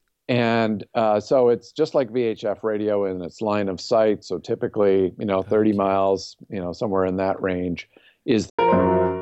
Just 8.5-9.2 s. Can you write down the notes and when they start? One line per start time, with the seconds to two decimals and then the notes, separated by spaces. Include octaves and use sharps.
8.58 F3 A#4
8.68 F#2 C5
8.79 F#4 A#4
8.87 F3